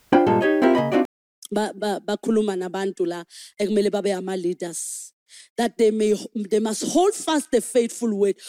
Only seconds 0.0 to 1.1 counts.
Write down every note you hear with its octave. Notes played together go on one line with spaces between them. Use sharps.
D4 F4 C5 G5 B5
G2 A#2 F3 G3 G#3 A4
D#4 G4 C#5 D#5
C4 E4 F4 G4 A#4
C#3 A#3 D#5 B5
C4 D4 D#4 F4 F#4 D5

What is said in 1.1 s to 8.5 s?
Bakhuluma nabantu la ekumele that they may they must hold fast the faithful word.